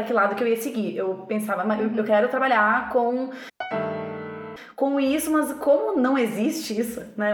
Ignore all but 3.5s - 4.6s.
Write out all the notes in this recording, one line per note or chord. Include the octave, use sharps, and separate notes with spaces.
F#5
G2 D#3 A3 E5